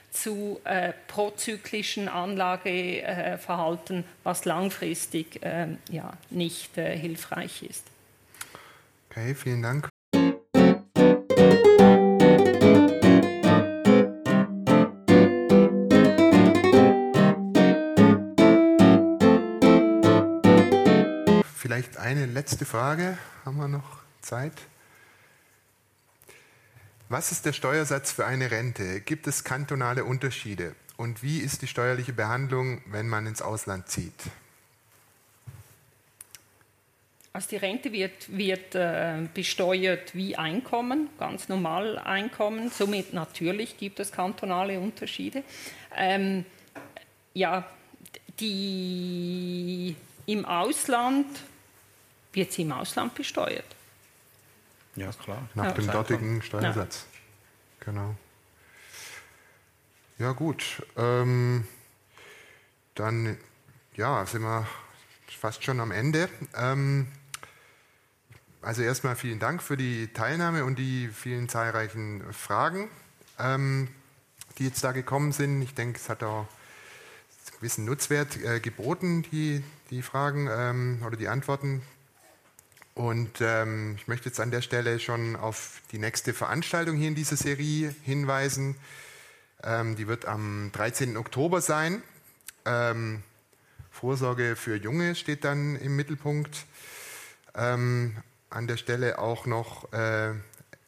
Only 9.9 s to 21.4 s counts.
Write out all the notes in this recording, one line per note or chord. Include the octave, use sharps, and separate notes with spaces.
F3 A#3 C#4
C#3 F#3 A3 C4
D#3 F#3 B3 D4
C5
D#3 F#3 A#3 C#4 B4
A#4
G#4
B2 G3 B3 D4 G4
D#3 F#3 B3 D4
G4
F#4
F4
A2 E3 G#3 C#4 E4
D4
D#4
A#2 F#3 A#3 C#4 E4
F4
A2 F3 A#3 D4 D#4
B2 G#3 C4
C3 D#3 G3
C3 F3 A3 D4
A2 F#3 B3 D4 F4
E3 G3 B3
D#3 G#3 C4 D#4
D#4
E4
A2 F#3 A#3 D4 F4
E4
F4
F#4
B2 G#3 C4 G4
C3 D#3 G3 A#3
C#3 F#3 A#3 C#4 D#4
A2 F3 G#3 C#4
C3 F3 A3 C#4 E4
A2 F#3 A#3 C#4
F3 A3 C4 F4
F3 A3 C4 E4
A2 F3 A3 D4
A2 F#3 B3 D4
F4
G4
C#3 F#3 A3 D#4
F3 G#3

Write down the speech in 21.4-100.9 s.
Vielleicht eine letzte Frage. Haben wir noch Zeit? Was ist der Steuersatz für eine Rente? Gibt es kantonale Unterschiede? Und wie ist die steuerliche Behandlung, wenn man ins Ausland zieht? Also die Rente wird, wird äh, besteuert wie Einkommen, ganz normal Einkommen. Somit natürlich gibt es kantonale Unterschiede. Ähm, ja, die im Ausland wird sie im Ausland besteuert. Ja, klar. Nach ja. dem dortigen Steuersatz. Ja. Genau. Ja, gut. Ähm, dann ja, sind wir fast schon am Ende. Ähm, also erstmal vielen Dank für die Teilnahme und die vielen zahlreichen Fragen, ähm, die jetzt da gekommen sind. Ich denke, es hat auch einen gewissen Nutzwert äh, geboten, die, die Fragen ähm, oder die Antworten. Und ähm, ich möchte jetzt an der Stelle schon auf die nächste Veranstaltung hier in dieser Serie hinweisen. Ähm, die wird am 13. Oktober sein. Ähm, Vorsorge für Junge steht dann im Mittelpunkt. Ähm, an der Stelle auch noch äh,